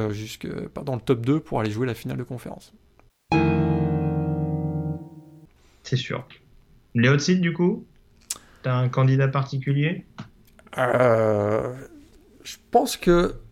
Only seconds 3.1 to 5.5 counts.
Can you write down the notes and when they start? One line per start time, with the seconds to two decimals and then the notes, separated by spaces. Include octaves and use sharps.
3.32 F2 D3 D#3 A3 E4 G#5